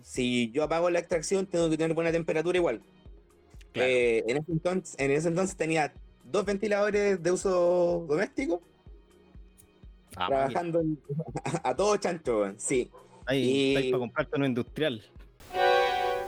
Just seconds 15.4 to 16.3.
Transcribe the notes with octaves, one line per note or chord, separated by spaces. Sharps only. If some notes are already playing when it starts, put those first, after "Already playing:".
F#4 G4 B4 C#5 G5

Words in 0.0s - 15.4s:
Si yo apago la extracción, tengo que tener buena temperatura igual. Eh, en, ese entonces, en ese entonces tenía dos ventiladores de uso doméstico Ah, trabajando a, todo chancho, sí. Ahí, para comprarte uno industrial.